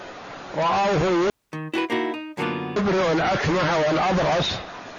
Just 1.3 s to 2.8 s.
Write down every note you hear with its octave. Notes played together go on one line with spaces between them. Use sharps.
D#3
E4 F#4 A4 B4
A#3 D#4 E4 F#4
D#4
F#2 D3 F#3 A#3 B3 F4